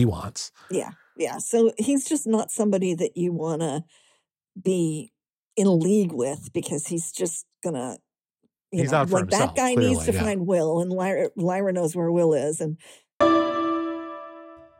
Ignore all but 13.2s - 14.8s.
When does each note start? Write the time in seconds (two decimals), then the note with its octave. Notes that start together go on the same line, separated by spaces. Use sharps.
13.21 E4 D5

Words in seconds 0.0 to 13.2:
wants Yeah. Yeah. So he's just not somebody that you want to be in league with because he's just going to. He's out for like himself, that guy needs to yeah. find Will, and Lyra, Lyra knows where Will is, and